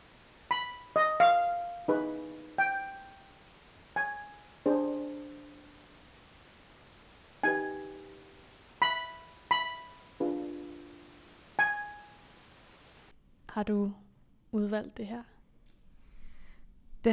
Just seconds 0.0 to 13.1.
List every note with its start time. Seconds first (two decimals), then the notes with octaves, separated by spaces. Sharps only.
0.51 B5
0.96 D#5
1.20 F5
1.88 D#4 G#4 B4
2.58 G5
3.96 G#5
4.66 D4 G#4 C5
7.43 D#4 G4 B4 G#5
8.82 B5
9.51 B5
10.20 D4 F4 G#4 B4
11.59 G#5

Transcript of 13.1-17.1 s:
har du udvalgt det her? Det